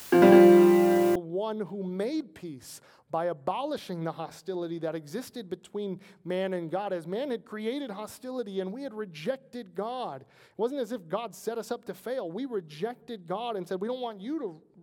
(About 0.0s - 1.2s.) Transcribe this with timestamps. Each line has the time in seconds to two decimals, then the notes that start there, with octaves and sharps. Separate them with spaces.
0.12 F3
0.22 G3
0.32 F3